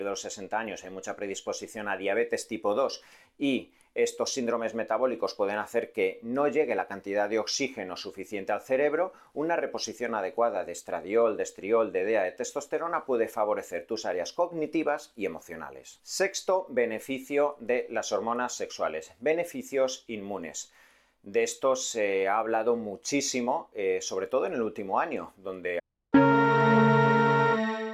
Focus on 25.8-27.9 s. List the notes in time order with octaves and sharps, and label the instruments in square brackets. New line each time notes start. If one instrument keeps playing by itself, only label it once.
[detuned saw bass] C#3 [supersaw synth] A3 A#6 [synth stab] C#4 [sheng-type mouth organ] A#4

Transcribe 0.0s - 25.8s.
de los 60 años hay mucha predisposición a diabetes tipo 2 y estos síndromes metabólicos pueden hacer que no llegue la cantidad de oxígeno suficiente al cerebro, una reposición adecuada de estradiol, de estriol, de DEA, de testosterona puede favorecer tus áreas cognitivas y emocionales. Sexto beneficio de las hormonas sexuales, beneficios inmunes. De esto se ha hablado muchísimo, eh, sobre todo en el último año, donde